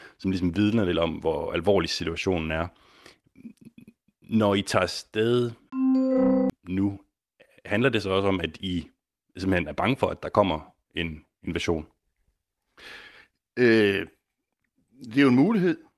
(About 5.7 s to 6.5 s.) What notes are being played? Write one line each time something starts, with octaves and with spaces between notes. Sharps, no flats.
C4
C5
B4
G3 C5